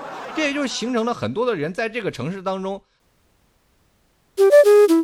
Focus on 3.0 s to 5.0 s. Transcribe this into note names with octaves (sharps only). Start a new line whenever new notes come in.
G4
D5
G#4
E4